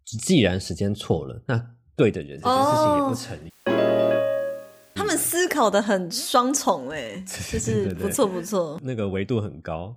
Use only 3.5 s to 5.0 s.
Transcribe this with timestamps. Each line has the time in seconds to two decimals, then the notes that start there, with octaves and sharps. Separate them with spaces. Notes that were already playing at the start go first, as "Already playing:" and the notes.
3.66 A#2 G3 C#4 E4 G#4 C#5
3.78 D#5
3.89 C#5
3.99 D#5
4.11 C#5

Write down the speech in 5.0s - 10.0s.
他们思考的很双重， 哎，就是不错不错，那个维度很高。